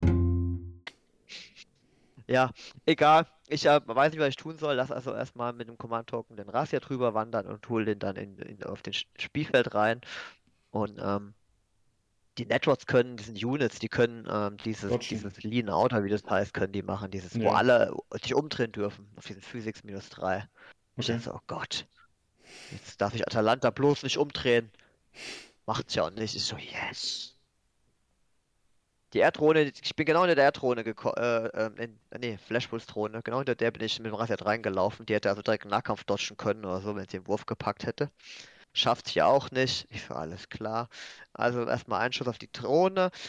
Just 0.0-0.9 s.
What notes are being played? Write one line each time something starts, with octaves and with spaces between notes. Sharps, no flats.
F2 F4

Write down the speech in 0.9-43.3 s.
ja, egal. Ich äh, weiß nicht, was ich tun soll. Lass also erstmal mit dem Command-Token den Rasia drüber wandern und hol den dann in, in, auf den Spielfeld rein. Und ähm, die Networks können, die sind Units, die können ähm, dieses, dieses Lean Outer, wie das heißt, können die machen, dieses, wo Ja. alle sich umdrehen dürfen, auf diesen Physics minus 3. Ich Okay. dachte so, oh Gott, jetzt darf ich Atalanta bloß nicht umdrehen. Macht's ja auch nicht. Ich so, yes. Die Erddrohne, ich bin genau hinter der Erddrohne gekommen, äh, ähm, in, nee, Flashpulse-Drohne, genau hinter der bin ich mit dem Rasiat reingelaufen. Die hätte also direkt einen Nahkampf dodgen können oder so, wenn sie den Wurf gepackt hätte. Schafft sie auch nicht. Ich so, alles klar. Also erstmal ein Schuss auf die Drohne,